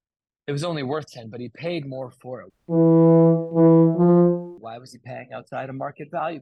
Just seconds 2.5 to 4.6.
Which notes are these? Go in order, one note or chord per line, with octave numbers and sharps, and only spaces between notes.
E3
E3
F3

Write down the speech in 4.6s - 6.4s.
Why was he paying outside of market value?